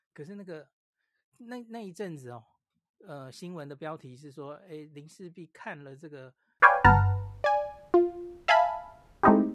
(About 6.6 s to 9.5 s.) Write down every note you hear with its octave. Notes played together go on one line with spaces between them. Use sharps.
B4 C#5 D5 F5 G5 G#5
G1 B4 F#5 A5 A#5 F6
D5 G#5
F4
E5 F5 G#5 A5 B5
G#3 A3 C4 D#4 E4 G4